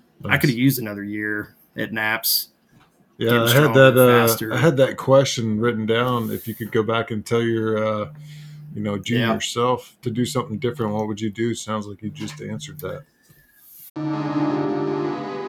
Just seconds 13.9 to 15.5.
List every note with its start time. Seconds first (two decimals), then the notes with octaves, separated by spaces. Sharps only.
13.96 D3 D#4
14.13 G#3
14.20 D4
14.30 D3 D#4
14.40 F4
14.50 D3 G4
14.62 G4
14.68 D3 F4
14.87 G#3 F4
15.05 B3 G4
15.23 G#3